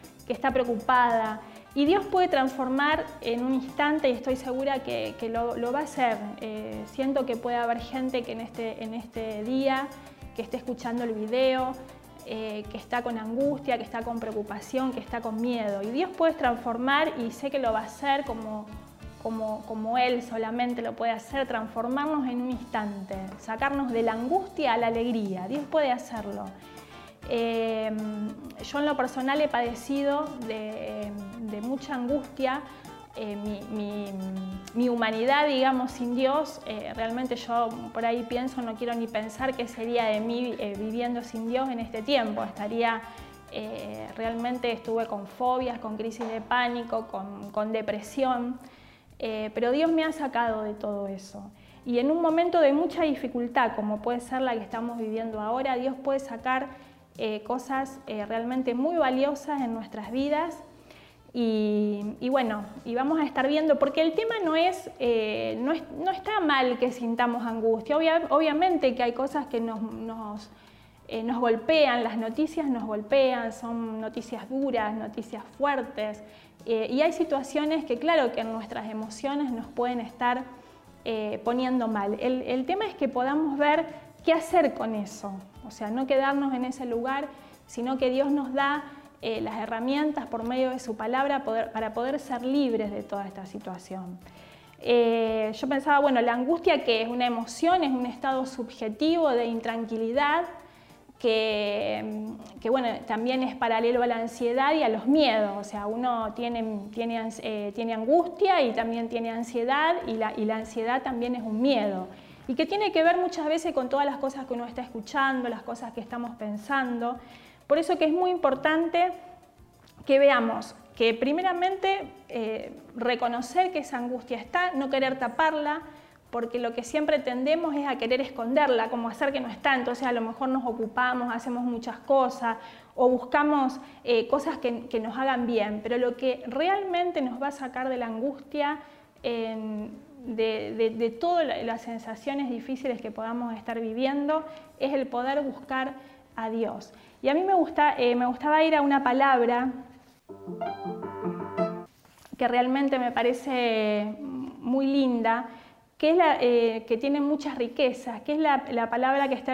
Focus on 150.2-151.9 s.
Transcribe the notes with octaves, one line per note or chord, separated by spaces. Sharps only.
G2
F3 A3
F5
G2 G5
F3 A3
G2
F3 A3
G2
F3 A3 E5